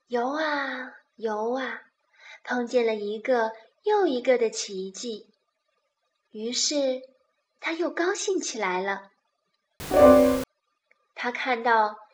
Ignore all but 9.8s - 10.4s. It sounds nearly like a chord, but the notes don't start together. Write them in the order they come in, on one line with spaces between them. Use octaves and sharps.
F#4 C#5 D5 C4 B4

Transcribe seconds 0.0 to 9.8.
游啊游啊，碰见了一个又一个的奇迹，于是他又高兴起来了。